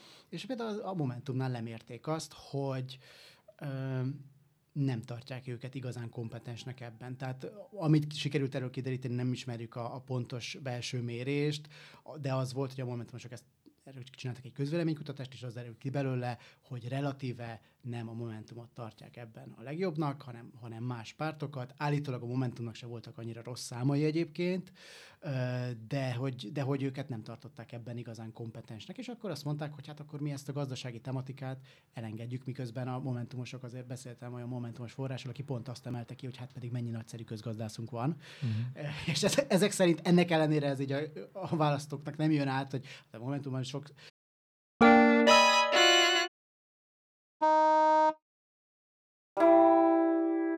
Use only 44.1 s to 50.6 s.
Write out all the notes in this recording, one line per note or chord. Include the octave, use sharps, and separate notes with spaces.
A#3 D4 A#4 G5
D5 D#5 G#5 B5 D#6 E6
F4 F#4 F#6
D#4
G3 E4